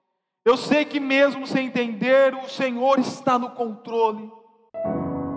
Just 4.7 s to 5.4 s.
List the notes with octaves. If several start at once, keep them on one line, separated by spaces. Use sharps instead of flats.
E5
F#1 E2 C#3 F#3 B3 F#5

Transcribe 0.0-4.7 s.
Eu sei que mesmo sem entender, o Senhor está no controle.